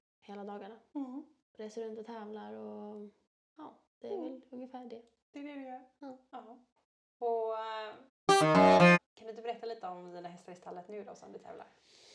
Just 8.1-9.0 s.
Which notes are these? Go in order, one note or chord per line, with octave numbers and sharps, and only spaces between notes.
G4
D#3
F#2
F3